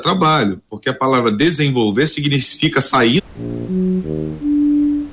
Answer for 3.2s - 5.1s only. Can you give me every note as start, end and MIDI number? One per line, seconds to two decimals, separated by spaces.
3.35 3.66 34
3.69 4.01 54
4.03 4.35 39
4.42 5.04 62